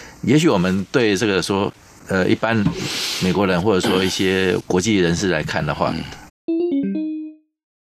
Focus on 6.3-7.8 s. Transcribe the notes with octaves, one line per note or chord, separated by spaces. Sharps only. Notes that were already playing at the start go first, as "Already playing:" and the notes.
E4
F4
C#4
G3
D#4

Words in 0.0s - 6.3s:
也许我们对这个说，呃，一般美国人或者说一些国际人士来看的话，